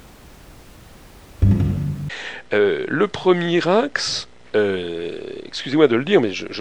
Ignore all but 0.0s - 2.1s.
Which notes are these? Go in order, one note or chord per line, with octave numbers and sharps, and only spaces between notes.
G2
F2
D3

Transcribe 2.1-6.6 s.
Euh, le premier axe, euh, excusez-moi de le dire, mais